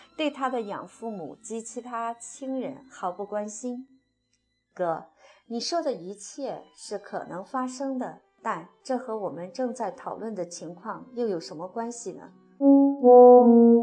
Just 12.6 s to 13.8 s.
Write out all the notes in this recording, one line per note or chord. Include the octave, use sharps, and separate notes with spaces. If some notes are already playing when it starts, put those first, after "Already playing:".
Already playing: C#4
B3
A#3